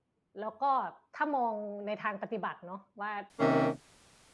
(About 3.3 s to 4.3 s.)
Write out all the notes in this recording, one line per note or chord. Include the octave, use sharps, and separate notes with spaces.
C3 D#3 A#3 C#4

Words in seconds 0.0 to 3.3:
แล้วก็ถ้ามองในทางปฏิบัติเนาะว่า